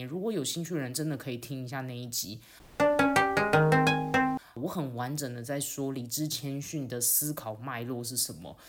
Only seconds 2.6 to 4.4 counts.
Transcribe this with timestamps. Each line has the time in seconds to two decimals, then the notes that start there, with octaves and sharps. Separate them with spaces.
2.80 D4
2.99 C#4
3.16 G4
3.37 G#3
3.53 D#3
3.72 C4
3.87 G#5
4.14 C4